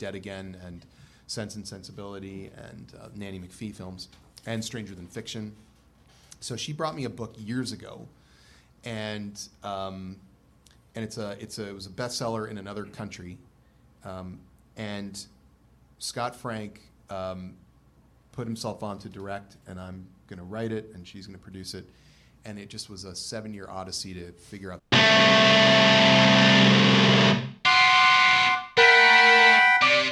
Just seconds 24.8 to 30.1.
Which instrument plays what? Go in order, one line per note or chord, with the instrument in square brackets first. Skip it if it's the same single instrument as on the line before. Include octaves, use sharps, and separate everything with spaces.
[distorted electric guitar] C2 A3
[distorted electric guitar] B3 F4 [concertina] F#5 C6 D6
[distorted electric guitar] A3 [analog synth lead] A#4 [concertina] F#5 G5 B5
[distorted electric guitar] C3 [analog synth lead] D5